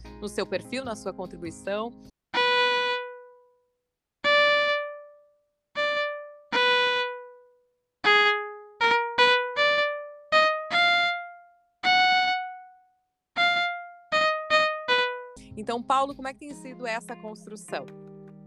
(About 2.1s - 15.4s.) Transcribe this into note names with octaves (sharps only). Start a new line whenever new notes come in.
B4
D5
D5
B4
G#4
A#4
B4
D5
D#5
F5
F#5
F5
D#5
D#5
B4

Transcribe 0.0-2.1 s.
no seu perfil, na sua contribuição.